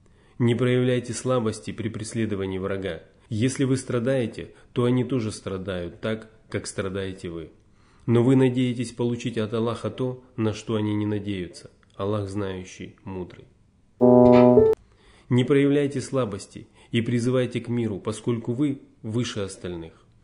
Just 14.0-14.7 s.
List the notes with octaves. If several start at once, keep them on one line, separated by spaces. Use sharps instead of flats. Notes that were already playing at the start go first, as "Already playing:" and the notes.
Already playing: B2 G4
A4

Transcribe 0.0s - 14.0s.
Не проявляйте слабости при преследовании врага. Если вы страдаете, то они тоже страдают так, как страдаете вы». Но вы надеетесь получить от Аллаха то, на что они не надеются. Аллах знающий, мудрый.